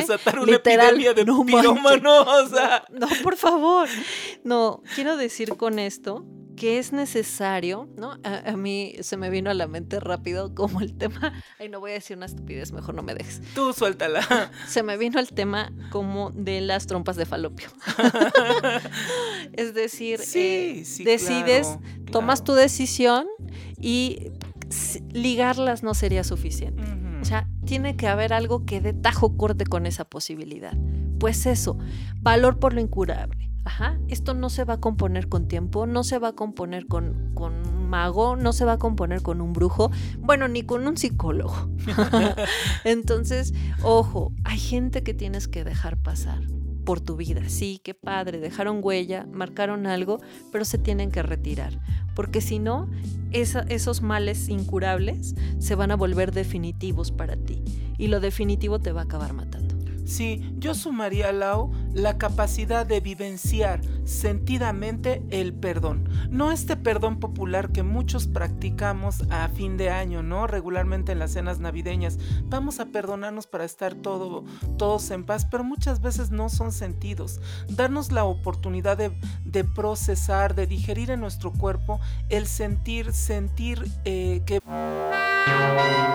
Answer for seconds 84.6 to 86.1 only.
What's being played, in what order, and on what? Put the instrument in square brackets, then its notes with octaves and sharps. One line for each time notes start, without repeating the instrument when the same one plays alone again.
[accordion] D#2
[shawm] G4
[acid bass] C#3 [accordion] A#3
[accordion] C3 [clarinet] F5 [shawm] B5